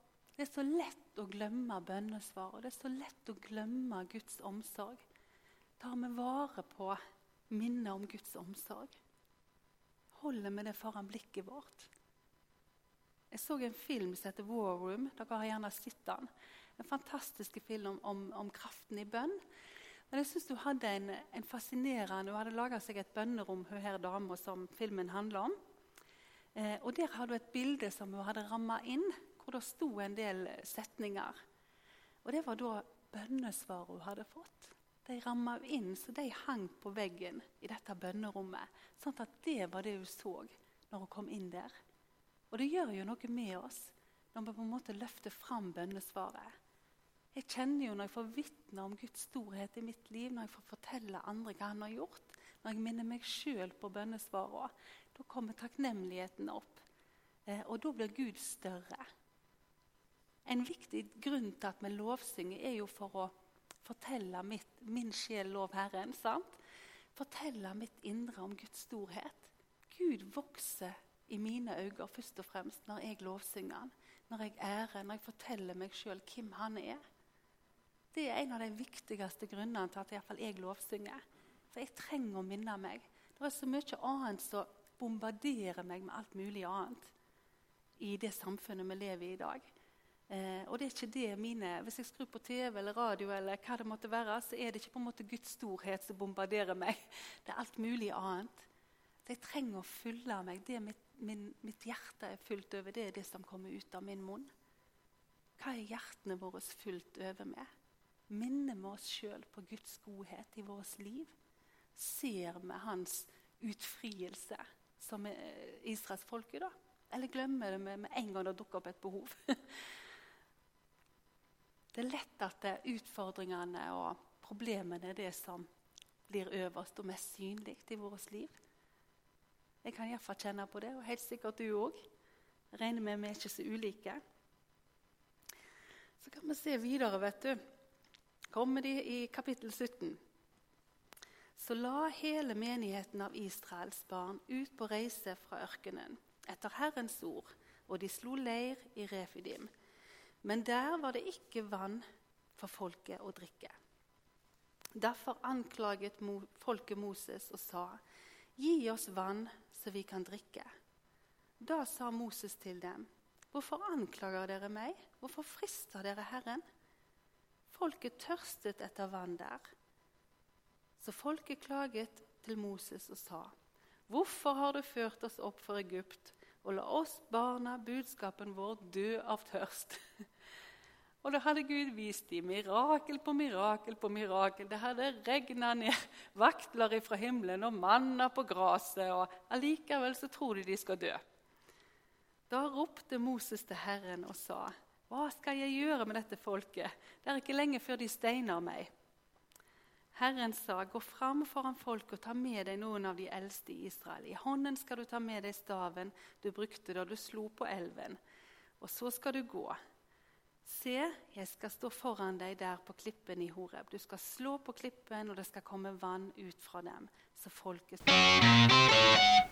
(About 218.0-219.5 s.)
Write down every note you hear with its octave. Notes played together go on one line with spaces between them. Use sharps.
C#4 F#4
A#2
G4 C5
A4 C#5
G#2 F#5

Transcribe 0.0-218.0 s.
Det er så lett å glemme bønnesvar, og det er så lett å glemme Guds omsorg. Tar vi vare på minnet om Guds omsorg? holder vi det foran blikket vårt. Jeg så en film som heter War Room. Dere har gjerne sett den. En fantastisk film om, om, kraften i bønn. Men jeg syns hun hadde en, en, fascinerende Hun hadde laga seg et bønnerom, hun her dama som filmen handler om. Eh, og Der hadde hun et bilde som hun hadde ramma inn, hvor det sto en del setninger. Og Det var da bønnesvaret hun hadde fått. De ramma inn, så de hang på veggen i dette bønnerommet. Sånn at det var det hun så når hun kom inn der. Og det gjør jo noe med oss når vi på en måte løfter fram bønnesvaret. Jeg kjenner jo når jeg får vitne om Guds storhet i mitt liv, når jeg får fortelle andre hva han har gjort, når jeg minner meg sjøl på bønnesvarene, da kommer takknemligheten opp. Eh, og da blir Gud større. En viktig grunn til at vi lovsynger, er jo for å fortelle mitt, min sjel lov Herren. sant? Fortelle mitt indre om Guds storhet. Gud vokser i mine øyne først og fremst når jeg lovsynger han, når jeg ærer, når jeg forteller meg sjøl hvem han er. Det er en av de viktigste grunnene til at jeg, jeg lovsynger. For jeg trenger å minne meg. Det er så mye annet som bombarderer meg med alt mulig annet i det samfunnet vi lever i i dag. Eh, og det er ikke det mine, Hvis jeg skrur på TV eller radio, eller hva det måtte være, så er det ikke på en måte Guds storhet som bombarderer meg. Det er alt mulig annet. Så jeg trenger å fylle meg. Det mitt, min, mitt hjerte er fylt over, det er det som kommer ut av min munn. Hva er hjertene våre fylt over med? minner vi oss sjøl på Guds godhet i vårt liv? Ser vi hans utfrielse som israelsfolket, da? Eller glemmer det med, en gang det dukker opp et behov? det er lett at det utfordringene og problemene er det som blir øverst og mest synlig i vårt liv. Jeg kan iallfall kjenne på det, og helt sikkert du òg. Regner med vi er ikke så ulike. Så kan vi se videre, vet du kommer de i kapittel 17. Så la hele menigheten av Israels barn ut på reise fra ørkenen etter Herrens ord, og de slo leir i Refidim. Men der var det ikke vann for folket å drikke. Derfor anklaget folket Moses og sa, Gi oss vann, så vi kan drikke. Da sa Moses til dem, Hvorfor anklager dere meg? Hvorfor frister dere Herren? Folket tørstet etter vann der. Så folket klaget til Moses og sa, 'Hvorfor har du ført oss opp for Egypt?' og la oss barna budskapen vår dø av tørst. Og da hadde Gud vist dem mirakel på mirakel på mirakel. Det hadde regna ned vaktler fra himmelen og manna på gresset, og allikevel så tror de de skal dø. Da ropte Moses til Herren og sa:" Hva skal jeg gjøre med dette folket? Det er ikke lenge før de steiner meg. Herren sa, gå fram foran folket og ta med deg noen av de eldste i Israel. I hånden skal du ta med deg staven du brukte da du slo på elven. Og så skal du gå. Se, jeg skal stå foran deg der på klippen i Horeb. Du skal slå på klippen, og det skal komme vann ut fra dem, så folket